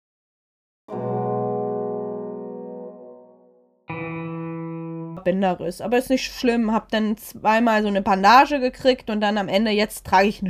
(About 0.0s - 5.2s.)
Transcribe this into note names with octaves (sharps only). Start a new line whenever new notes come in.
B2 F#3 G#3 D6
E3